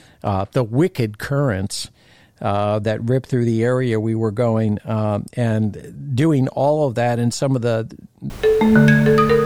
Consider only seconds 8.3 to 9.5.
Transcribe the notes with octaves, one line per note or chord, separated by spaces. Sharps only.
A4
A3
D3
G#6
A4
D#6
A#4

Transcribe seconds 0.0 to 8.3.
uh, the wicked currents. Uh, that ripped through the area we were going, um, and doing all of that in some of the